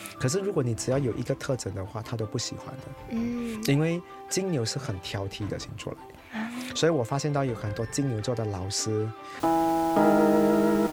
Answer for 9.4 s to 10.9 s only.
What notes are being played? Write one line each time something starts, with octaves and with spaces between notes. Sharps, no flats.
E3
D#3 G#3 E4 A#4